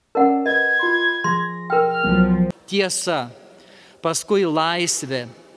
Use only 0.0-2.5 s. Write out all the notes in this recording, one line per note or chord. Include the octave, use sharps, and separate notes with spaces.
C#4 A#4 D5 F#5 A5
B4 D#5 G#6
F4 B5 C6
F3 G#4 C6 A#6
A#4 G5 F6
C2 F3 F#3 B3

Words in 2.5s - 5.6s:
tiesa, paskui laisvė,